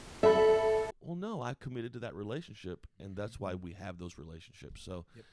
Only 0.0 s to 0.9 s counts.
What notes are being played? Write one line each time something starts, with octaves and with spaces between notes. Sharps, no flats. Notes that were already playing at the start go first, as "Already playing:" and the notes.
A4 E5 B5